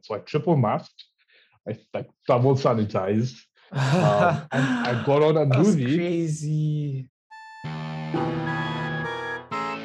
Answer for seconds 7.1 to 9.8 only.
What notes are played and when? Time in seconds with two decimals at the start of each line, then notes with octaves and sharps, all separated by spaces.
7.31 A5
7.65 D#2
8.14 F2 B2 E3
8.46 A5 B5 D#6 G#6
9.04 A#4 D6
9.52 A3 C#4 G#4 A#5 C6 E6